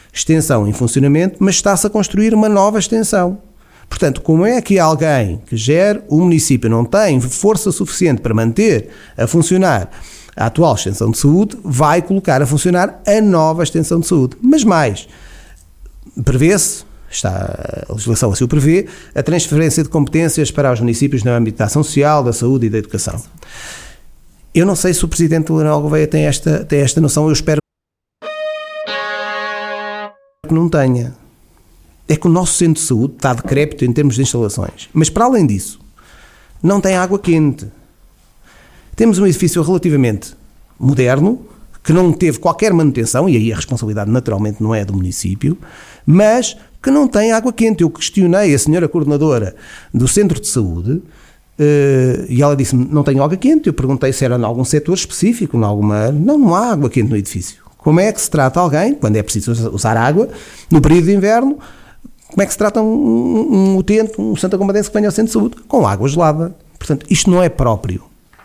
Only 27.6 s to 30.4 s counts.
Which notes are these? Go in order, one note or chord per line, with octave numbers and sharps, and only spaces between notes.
D#5
G#3 C#5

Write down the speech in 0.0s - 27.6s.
extensão em funcionamento, mas está-se a construir uma nova extensão. Portanto, como é que alguém que gera o município não tem força suficiente para manter a funcionar a atual extensão de saúde, vai colocar a funcionar a nova extensão de saúde? Mas mais, prevê-se, está, a legislação assim o prevê, a transferência de competências para os municípios no âmbito da ação social, da saúde e da educação. Eu não sei se o Presidente Leonel Gouveia tem esta, tem esta noção, eu espero